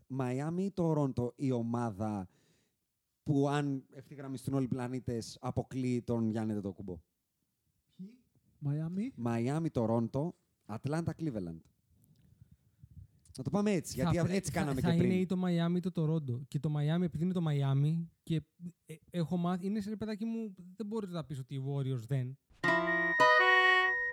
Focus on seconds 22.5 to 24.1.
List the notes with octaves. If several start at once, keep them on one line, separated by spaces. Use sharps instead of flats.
F3 E4 A#6
A#6
B4 D#5
F#4